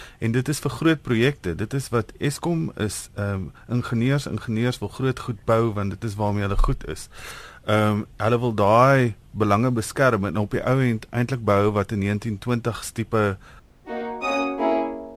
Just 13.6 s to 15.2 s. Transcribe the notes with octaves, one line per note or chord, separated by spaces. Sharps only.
A#3 D#4 F#4
A#3 C#4 F#4 D#6
A#3 C#4 E4 G#4